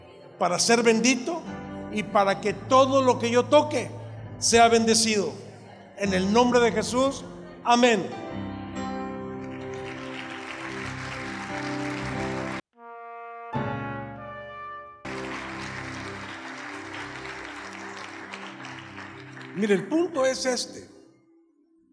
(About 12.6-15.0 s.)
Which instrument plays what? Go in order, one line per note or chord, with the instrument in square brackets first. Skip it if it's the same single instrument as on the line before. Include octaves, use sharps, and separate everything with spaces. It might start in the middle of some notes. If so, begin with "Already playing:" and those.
[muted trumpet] A#3
[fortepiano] C#2 A#2 A5 [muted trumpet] C#4
[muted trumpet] D5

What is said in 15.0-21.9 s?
Mire, el punto es este.